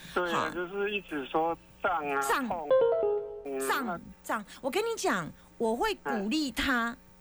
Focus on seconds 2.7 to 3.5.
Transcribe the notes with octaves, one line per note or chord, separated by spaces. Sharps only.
C5
A#4
E5
G#4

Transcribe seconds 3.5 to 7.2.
胀，胀，我跟你讲，我会鼓励他，